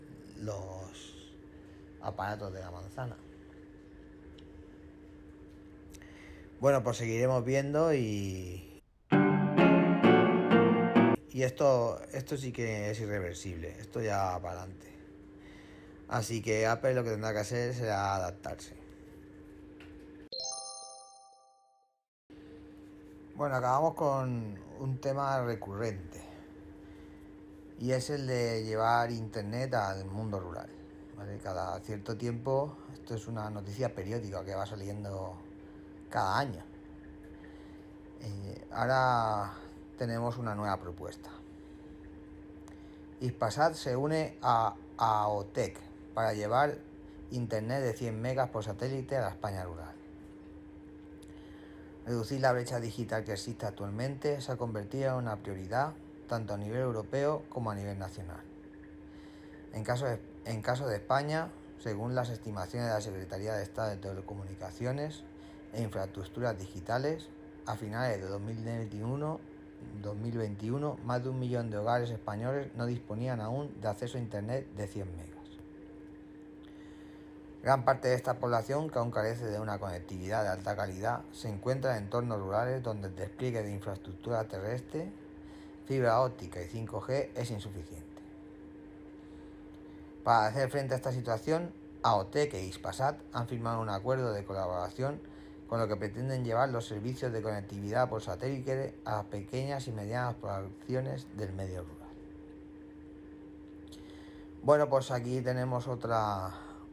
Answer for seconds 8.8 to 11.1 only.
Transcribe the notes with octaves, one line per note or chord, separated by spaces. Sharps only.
G2 D3 G3
F3 G#3 C#4
A#2 F3 A3 D4 F#4
A2 F3 A#3
A#2 F#3 B3 E4